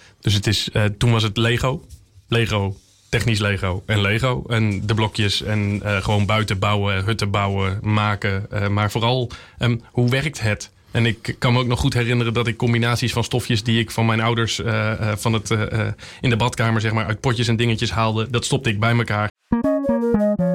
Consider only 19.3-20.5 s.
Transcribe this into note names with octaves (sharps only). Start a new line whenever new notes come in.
A#3
C#4 D#5
C#5
A#3
A#4
G#3
D#5
F3 C#5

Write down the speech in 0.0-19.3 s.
Dus het is, toen was het Lego. Lego technisch Lego en Lego. En de blokjes en uh, gewoon buiten bouwen, hutten bouwen, maken. Uh, maar vooral, um, hoe werkt het? En ik kan me ook nog goed herinneren dat ik combinaties van stofjes die ik van mijn ouders uh, van het, in de badkamer zeg maar, uit potjes en dingetjes haalde, dat stopte ik bij elkaar.